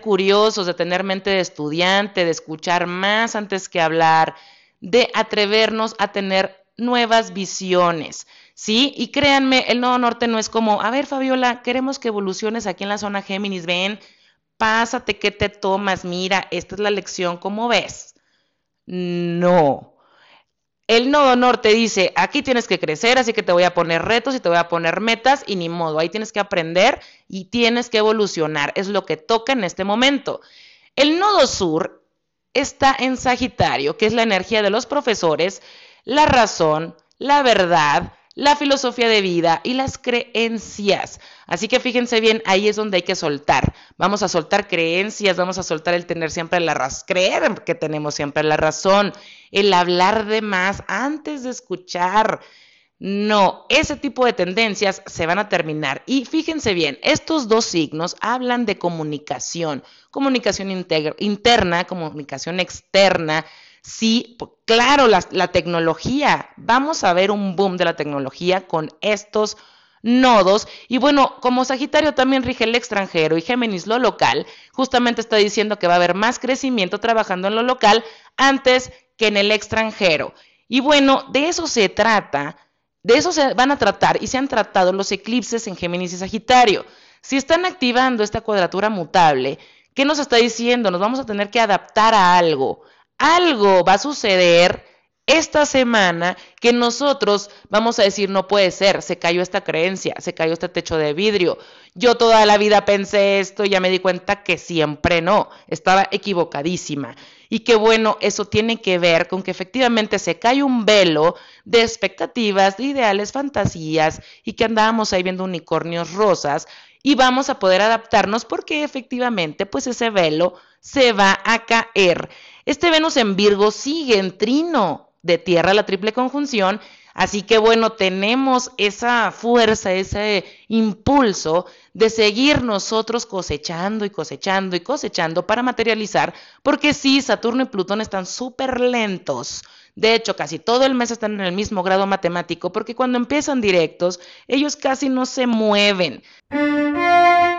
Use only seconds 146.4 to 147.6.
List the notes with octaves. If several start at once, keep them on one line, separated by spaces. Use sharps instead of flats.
D4
F4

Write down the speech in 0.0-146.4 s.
curiosos, de tener mente de estudiante, de escuchar más antes que hablar, de atrevernos a tener nuevas visiones, ¿sí? Y créanme, el Nodo Norte no es como, a ver, Fabiola, queremos que evoluciones aquí en la zona Géminis, ven, pásate, ¿qué te tomas? Mira, esta es la lección, ¿cómo ves? No, el nodo norte dice, aquí tienes que crecer, así que te voy a poner retos y te voy a poner metas y ni modo, ahí tienes que aprender y tienes que evolucionar, es lo que toca en este momento. El nodo sur está en Sagitario, que es la energía de los profesores, la razón, la verdad, la filosofía de vida y las creencias. Así que fíjense bien, ahí es donde hay que soltar. Vamos a soltar creencias, vamos a soltar el tener siempre la razón, creer que tenemos siempre la razón, el hablar de más antes de escuchar. No, ese tipo de tendencias se van a terminar. Y fíjense bien, estos dos signos hablan de comunicación, comunicación interna, comunicación externa, Sí, claro, la, tecnología. Vamos a ver un boom de la tecnología con estos nodos. Y bueno, como Sagitario también rige el extranjero y Géminis lo local, justamente está diciendo que va a haber más crecimiento trabajando en lo local antes que en el extranjero. Y bueno, de eso se trata, de eso se van a tratar y se han tratado los eclipses en Géminis y Sagitario. Si están activando esta cuadratura mutable, ¿qué nos está diciendo? Nos vamos a tener que adaptar a algo algo va a suceder esta semana que nosotros vamos a decir no puede ser, se cayó esta creencia, se cayó este techo de vidrio. Yo toda la vida pensé esto y ya me di cuenta que siempre no, estaba equivocadísima. Y que bueno, eso tiene que ver con que efectivamente se cae un velo de expectativas, de ideales, fantasías y que andábamos ahí viendo unicornios rosas y vamos a poder adaptarnos porque efectivamente pues ese velo se va a caer. Este Venus en Virgo sigue en trino, de tierra la triple conjunción. Así que bueno, tenemos esa fuerza, ese impulso de seguir nosotros cosechando y cosechando y cosechando para materializar, porque sí, Saturno y Plutón están súper lentos. De hecho, casi todo el mes están en el mismo grado matemático, porque cuando empiezan directos, ellos casi no se mueven.